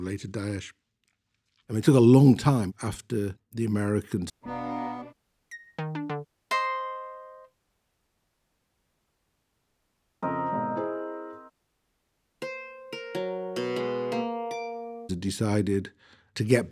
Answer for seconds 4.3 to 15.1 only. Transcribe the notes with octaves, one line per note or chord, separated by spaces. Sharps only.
F1 B2 B3 D4 F5 A#5
A#6
D#3
D4
D3
C5 D#5 C6
F2 C#3 C4 A#4 D#5
G#1 B2
E4 G#4 C5
C5
A#4
F#3
B2
G#3
A#3
D6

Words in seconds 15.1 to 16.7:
had decided to get